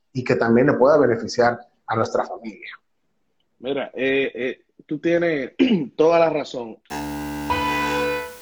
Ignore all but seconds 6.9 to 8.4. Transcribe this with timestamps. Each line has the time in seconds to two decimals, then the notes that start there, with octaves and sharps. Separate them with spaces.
6.91 D2
7.50 A3 B3 B4 B5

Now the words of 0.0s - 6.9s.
y que también le pueda beneficiar a nuestra familia. Mira, eh, eh, tú tienes toda la razón.